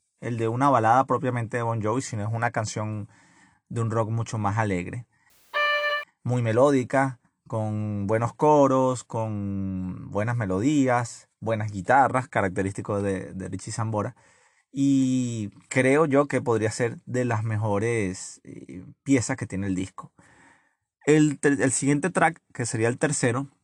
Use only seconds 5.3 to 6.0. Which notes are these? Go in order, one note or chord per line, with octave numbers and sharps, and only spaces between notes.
D5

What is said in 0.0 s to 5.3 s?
el de una balada propiamente de Bon Jovi, sino es una canción de un rock mucho más alegre